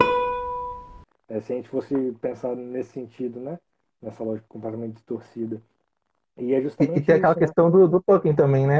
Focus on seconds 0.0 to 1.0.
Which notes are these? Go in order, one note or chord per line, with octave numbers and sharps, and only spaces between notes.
B4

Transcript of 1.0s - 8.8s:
se a gente fosse pensar nesse sentido, né? Nessa lógica completamente distorcida. E é justamente. E, e tem aquela isso, né? questão do, do Tolkien também, né?